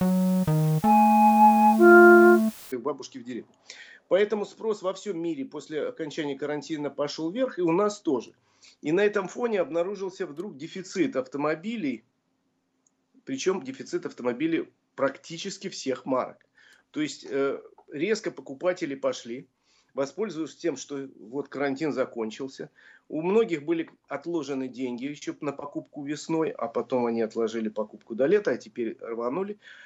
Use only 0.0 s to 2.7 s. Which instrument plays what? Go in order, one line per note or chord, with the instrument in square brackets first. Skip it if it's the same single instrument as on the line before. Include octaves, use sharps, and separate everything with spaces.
[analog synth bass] F#3
D#3
[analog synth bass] A3 [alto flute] G#5
[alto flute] F4